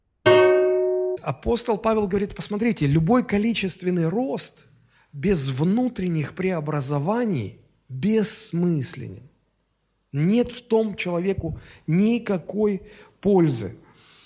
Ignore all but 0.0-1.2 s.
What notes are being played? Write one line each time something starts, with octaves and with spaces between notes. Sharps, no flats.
D#4 F#4